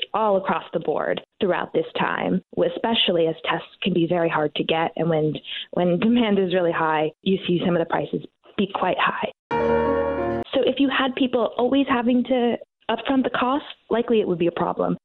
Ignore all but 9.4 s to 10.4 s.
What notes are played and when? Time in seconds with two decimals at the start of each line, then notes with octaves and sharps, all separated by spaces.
9.51 D#2 A#4
9.60 C#5
9.68 D#2 A#4
9.85 C#4
10.02 D#2
10.18 A#2 F4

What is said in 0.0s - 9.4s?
all across the board throughout this time, especially as tests can be very hard to get. And when, when demand is really high, you see some of the prices be quite high.